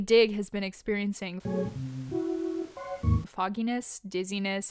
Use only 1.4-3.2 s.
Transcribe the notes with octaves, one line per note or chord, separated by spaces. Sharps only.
B2 F#3 A3 G#4 C#5 G#5
C3
E4 F#4
C#5 F#5 C6
D#2 G#2 D#3 A#3 C#6